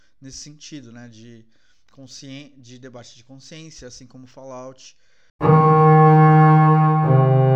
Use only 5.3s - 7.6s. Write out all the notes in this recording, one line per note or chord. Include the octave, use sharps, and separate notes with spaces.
D#3
C3